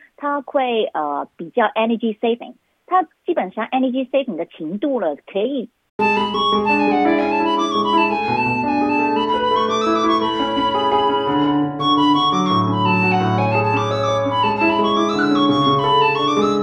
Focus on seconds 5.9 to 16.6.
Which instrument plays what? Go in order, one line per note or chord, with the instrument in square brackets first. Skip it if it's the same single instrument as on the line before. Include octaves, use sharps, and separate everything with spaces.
[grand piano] G#3 [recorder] A5
[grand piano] G#3 [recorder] B5
[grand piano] G#3 [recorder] C#6
[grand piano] G#3
[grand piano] D4 [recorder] A5
[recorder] G#5
[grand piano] G#3 [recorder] F#5
[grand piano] E4 [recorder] D5
[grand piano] C#4 [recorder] G#5
[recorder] A5
[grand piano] E4
[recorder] B5
[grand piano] E4 [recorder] D6
[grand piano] G#3 [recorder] C#6
[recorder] B5
[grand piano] E4 [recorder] A5
[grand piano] A3 [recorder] G#5
[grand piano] B2
[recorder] A5
[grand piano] B2
[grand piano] D4 [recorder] A5
[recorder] G#5
[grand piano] G#4
[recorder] A5
[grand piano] A3
[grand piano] A3 [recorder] B5
[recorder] B5
[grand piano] B4
[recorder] B5
[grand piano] A3 [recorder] C#6
[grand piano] A3 [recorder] D6
[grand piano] E4 [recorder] E6
[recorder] D6
[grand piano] E4 [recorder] C#6
[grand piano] A3 [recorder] B5
[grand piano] C#4
C#4
G#4
G#4
C#4
D3
D3
D3
[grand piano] D3 [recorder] C#6
[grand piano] D3 [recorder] B5
[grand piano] D3 [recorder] C#6
[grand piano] F#3 [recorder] D6
[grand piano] A2 [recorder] C#6
[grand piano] C#4 [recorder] B5
[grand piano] F#3 [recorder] A5
[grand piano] F#4
[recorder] F#5
[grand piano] A2
[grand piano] C#5 [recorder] G#5
[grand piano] G#4 [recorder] A5
[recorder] A5
[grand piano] C#4 [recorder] D6
[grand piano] C#5 [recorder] E6
[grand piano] C#5 [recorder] D6
[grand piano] C#4
[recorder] B5
[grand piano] G#3 [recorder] A5
[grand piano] E4 [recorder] A5
[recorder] B5
[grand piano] G#3 [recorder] C#6
[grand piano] E4 [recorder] D6
[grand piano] D3 [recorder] E6
[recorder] F#6
E6
[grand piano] C#4 [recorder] C#6
[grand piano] C#3 [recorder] C#6
[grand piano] C#3
[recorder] C#6
[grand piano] A4 [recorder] B5
[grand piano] A4 [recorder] A5
[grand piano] D4 [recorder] C#6
[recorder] D6
[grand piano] G#3
[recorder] E6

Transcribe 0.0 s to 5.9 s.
它会呃比较 energy saving。它基本上 energy saving 的程度了，可以